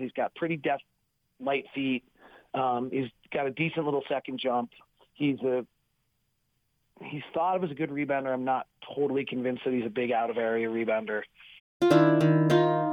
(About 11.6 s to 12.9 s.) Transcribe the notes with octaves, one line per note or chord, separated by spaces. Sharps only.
F4
D#3 D4 E4
D#3
D#3 D#4 F4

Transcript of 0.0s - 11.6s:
He's got pretty deft, light feet. Um, he's got a decent little second jump. He's a he's thought of as a good rebounder. I'm not totally convinced that he's a big out of area rebounder